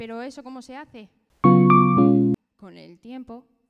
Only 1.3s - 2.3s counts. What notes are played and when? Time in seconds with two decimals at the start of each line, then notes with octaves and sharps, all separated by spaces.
1.44 C#3 F#3 B3 F4 C#6
1.70 D6
1.97 B2 G#3 C#4 F4